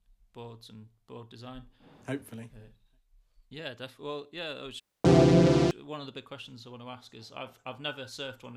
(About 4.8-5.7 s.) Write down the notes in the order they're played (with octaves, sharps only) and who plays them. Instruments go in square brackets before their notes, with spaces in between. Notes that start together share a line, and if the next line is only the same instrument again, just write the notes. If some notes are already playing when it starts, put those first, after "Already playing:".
[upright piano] D2 C3 E3 [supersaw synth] F3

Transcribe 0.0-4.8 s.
boards and board design. Hopefully. Uh, yeah, definitely. Well, yeah.